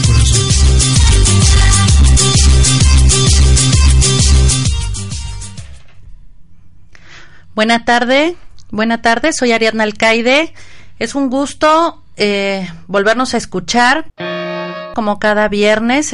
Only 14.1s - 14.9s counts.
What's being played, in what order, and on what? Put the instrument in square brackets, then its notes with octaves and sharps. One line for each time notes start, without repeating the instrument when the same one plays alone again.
[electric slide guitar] F3 [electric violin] C#5 D#5